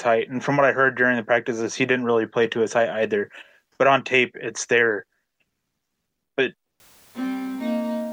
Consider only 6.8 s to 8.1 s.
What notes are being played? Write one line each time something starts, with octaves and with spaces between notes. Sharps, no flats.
G3 C4
A#3 D#4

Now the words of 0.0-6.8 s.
height. And from what I heard during the practices, he didn't really play to his height either. But on tape, it's there. But